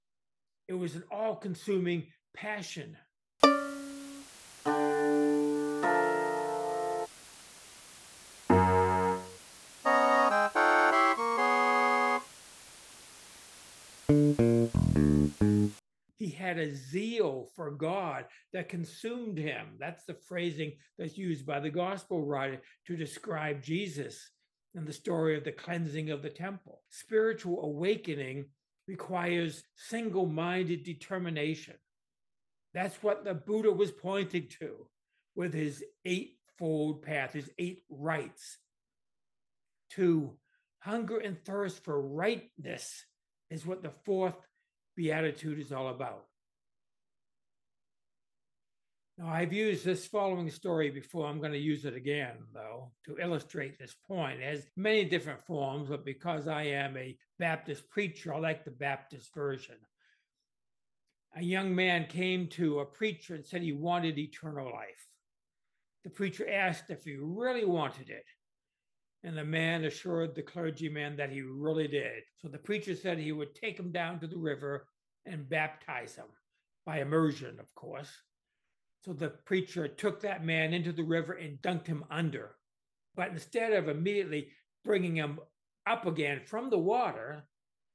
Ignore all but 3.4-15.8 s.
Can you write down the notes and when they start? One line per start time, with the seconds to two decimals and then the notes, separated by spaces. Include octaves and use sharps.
3.43 C#4 D5
4.65 D3 D4 G5
5.83 F3 A4 A#4 E5
8.50 F#2
9.86 B3 C#4 C#5 D#5 A#5
10.31 G#3 G#4 G5 E6
10.55 D#4 F4 A4 C#5 F#5 G5
10.92 E4 G4 C#5 E5 B5 C6
11.18 A#3 C#6
11.37 B3 G#4 C#5 C6
14.09 D3
14.39 A#2
14.75 E1
14.96 D2
15.41 G#2